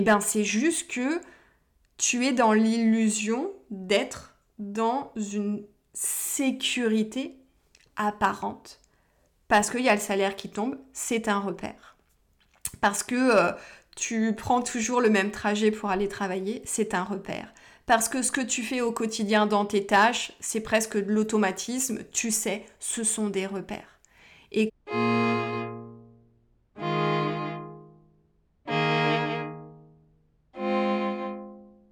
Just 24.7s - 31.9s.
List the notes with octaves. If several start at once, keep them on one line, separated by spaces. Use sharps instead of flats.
A#2 A#3 F4 G#4
D#3 G#3 F4 G#4
D#3 A#3 G#4
G#3 C4 F4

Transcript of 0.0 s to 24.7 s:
bien, c'est juste que tu es dans l'illusion d'être dans une sécurité apparente. Parce qu'il y a le salaire qui tombe, c'est un repère. Parce que euh, tu prends toujours le même trajet pour aller travailler, c'est un repère. Parce que ce que tu fais au quotidien dans tes tâches, c'est presque de l'automatisme, tu sais, ce sont des repères. Et